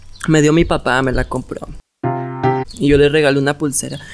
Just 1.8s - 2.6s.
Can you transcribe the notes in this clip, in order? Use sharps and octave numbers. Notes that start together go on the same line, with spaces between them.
C3 F4
C3 G4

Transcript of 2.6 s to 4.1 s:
Y yo le regalé una pulsera.